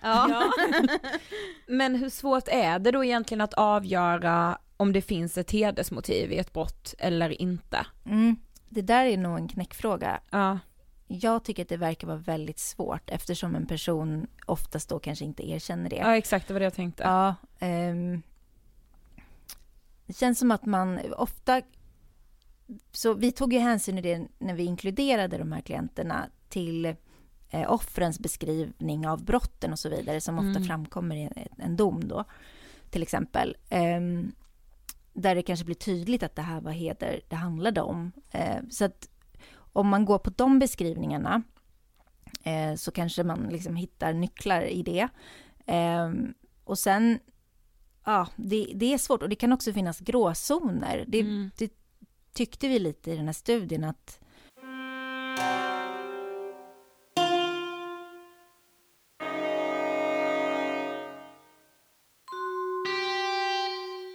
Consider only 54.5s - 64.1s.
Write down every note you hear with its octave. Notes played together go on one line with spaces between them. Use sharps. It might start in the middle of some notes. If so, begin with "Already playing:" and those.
C4
F#3 G3
F4
F#2 C#3 D#4
F#4 C6
G4